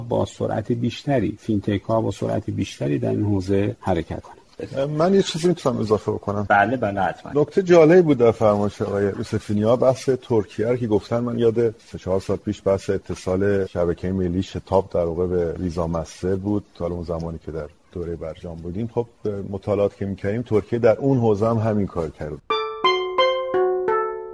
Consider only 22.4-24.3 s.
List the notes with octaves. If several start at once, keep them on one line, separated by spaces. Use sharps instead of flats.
A4 D6
F#4 C6
C5 C6
F#4
A4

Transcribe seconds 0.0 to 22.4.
با سرعت بیشتری فینتک ها با سرعت بیشتری در این حوزه حرکت کنند من یه چیزی می‌تونم اضافه بکنم. بله بله حتما. نکته جالبی بود در فرمایش آقای یوسفینیا بحث ترکیه رو که گفتن من یاد سه چهار سال پیش بحث اتصال شبکه ملی شتاب در واقع به ویزا مسه بود. تا اون زمانی که در دوره برجام بودیم. خب مطالعات که می‌کردیم ترکیه در اون حوزه هم همین کار کرد.